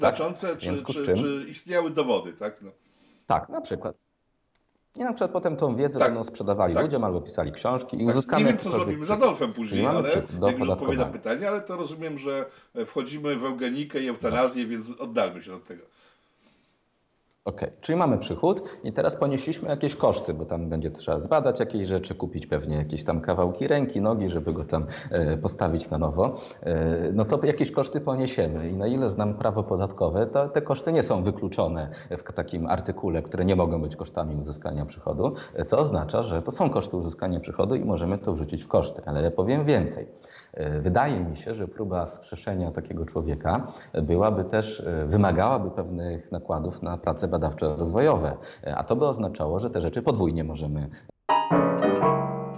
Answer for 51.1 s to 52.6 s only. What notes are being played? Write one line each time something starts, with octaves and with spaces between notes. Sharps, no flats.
D#5 G#5 A#5 B5
F2 A#2 C#3 A3 B3 C#4
G#2 G3 B3 D#5
C#2 F#2 A#3 E4 B5 C#6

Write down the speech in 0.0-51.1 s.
znaczące, czy, czy, czy, istniały dowody, tak? No. Tak, na przykład. I na przykład potem tą wiedzę tak, będą sprzedawali tak. ludziom albo pisali książki i tak. uzyskamy... Nie wiem, co zrobimy z Adolfem później, ale jak już odpowie na pytanie, ale to rozumiem, że wchodzimy w eugenikę i eutanazję, no. więc oddalmy się od tego. Ok, czyli mamy przychód i teraz ponieśliśmy jakieś koszty, bo tam będzie trzeba zbadać jakieś rzeczy, kupić pewnie jakieś tam kawałki ręki, nogi, żeby go tam e, postawić na nowo. E, no to jakieś koszty poniesiemy i na ile znam prawo podatkowe, to te koszty nie są wykluczone w takim artykule, które nie mogą być kosztami uzyskania przychodu, co oznacza, że to są koszty uzyskania przychodu i możemy to wrzucić w koszty. Ale ja powiem więcej. E, wydaje mi się, że próba wskrzeszenia takiego człowieka byłaby też, e, wymagałaby pewnych nakładów na prace badawczo-rozwojowe, e, a to by oznaczało, że te rzeczy podwójnie możemy